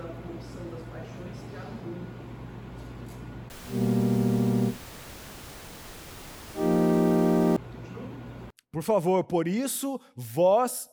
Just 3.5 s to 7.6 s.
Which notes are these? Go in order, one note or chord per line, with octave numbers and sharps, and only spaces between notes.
B2 G3 A#3
F3 A#3 D#4 G4